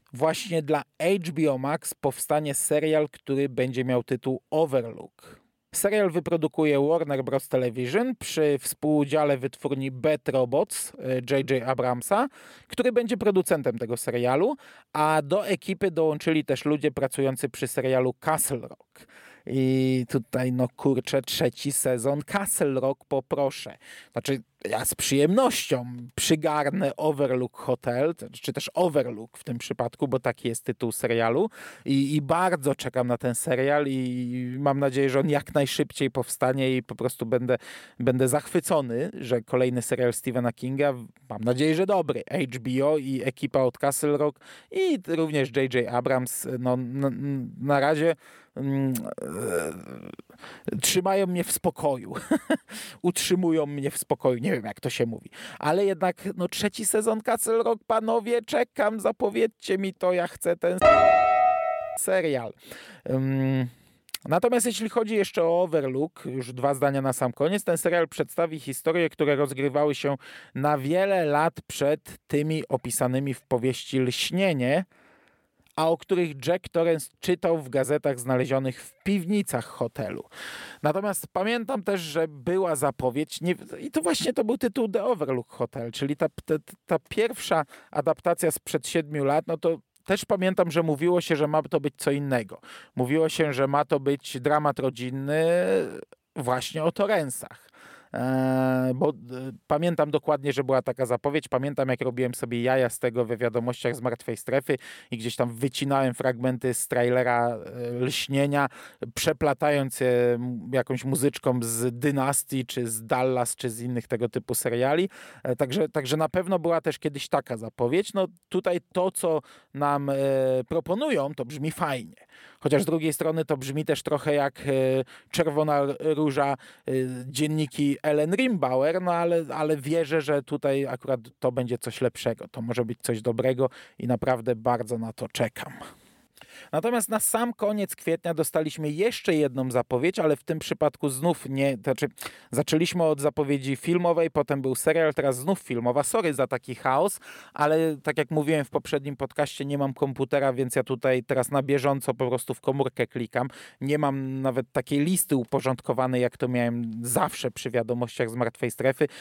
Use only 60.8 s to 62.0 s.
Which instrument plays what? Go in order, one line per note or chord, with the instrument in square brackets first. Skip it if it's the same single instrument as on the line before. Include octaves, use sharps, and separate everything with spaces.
[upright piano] D#5 E5 [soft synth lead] F#5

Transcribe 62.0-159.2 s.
serial. Um, Natomiast jeśli chodzi jeszcze o Overlook, już dwa zdania na sam koniec, ten serial przedstawi historie, które rozgrywały się na wiele lat przed tymi opisanymi w powieści Lśnienie, a o których Jack Torrance czytał w gazetach znalezionych w piwnicach hotelu. Natomiast pamiętam też, że była zapowiedź, nie, i to właśnie to był tytuł The Overlook Hotel, czyli ta, ta, ta pierwsza adaptacja sprzed siedmiu lat, no to też pamiętam, że mówiło się, że ma to być co innego. Mówiło się, że ma to być dramat rodzinny właśnie o Torrensach. E, bo e, pamiętam dokładnie, że była taka zapowiedź. Pamiętam, jak robiłem sobie jaja z tego we wiadomościach z martwej strefy i gdzieś tam wycinałem fragmenty z trailera e, lśnienia, przeplatając je jakąś muzyczką z Dynastii, czy z Dallas, czy z innych tego typu seriali. Także, także na pewno była też kiedyś taka zapowiedź. No tutaj to, co nam proponują, to brzmi fajnie. Chociaż z drugiej strony to brzmi też trochę jak czerwona róża dzienniki Ellen Rimbauer, no ale, ale wierzę, że tutaj akurat to będzie coś lepszego. To może być coś dobrego i naprawdę bardzo na to czekam. Natomiast na sam koniec kwietnia dostaliśmy jeszcze jedną zapowiedź, ale w tym przypadku znów nie, znaczy zaczęliśmy od zapowiedzi filmowej, potem był serial, teraz znów filmowa. Sorry za taki chaos, ale tak jak mówiłem w poprzednim podcaście, nie mam komputera, więc ja tutaj teraz na bieżąco po prostu w komórkę klikam. Nie mam nawet takiej listy uporządkowanej, jak to miałem zawsze przy wiadomościach z martwej strefy,